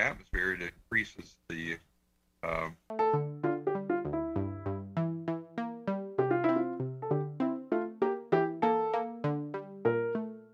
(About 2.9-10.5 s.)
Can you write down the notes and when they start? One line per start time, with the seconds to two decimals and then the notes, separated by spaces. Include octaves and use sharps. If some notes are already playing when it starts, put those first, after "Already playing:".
Already playing: A3
2.99 A4
3.14 D3
3.44 D3 F4
3.67 G4
3.75 G3
3.89 F4
4.05 D2
4.13 E4
4.36 G2
4.66 G2
4.97 E3
5.28 E3
5.58 A#3
5.88 G3
6.18 C3 G4
6.31 F4
6.44 C4 E4
6.56 F4
6.80 C3
7.02 A4
7.11 D3 G4
7.40 C4 E4
7.72 A3 F4
8.02 A#3 G4
8.32 E3 G4
8.62 A#3 A4
8.94 A#3
9.24 D3
9.54 G3
9.85 A#2 A#4
10.15 A3